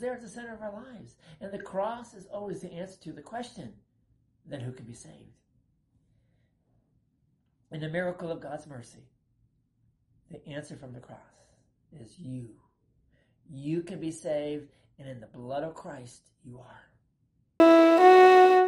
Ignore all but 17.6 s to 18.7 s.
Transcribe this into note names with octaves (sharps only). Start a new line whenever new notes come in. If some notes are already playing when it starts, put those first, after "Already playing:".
Already playing: E4
F#4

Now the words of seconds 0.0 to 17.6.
there at the center of our lives. And the cross is always the answer to the question, then who can be saved? In the miracle of God's mercy, the answer from the cross is you. You can be saved, and in the blood of Christ, you are.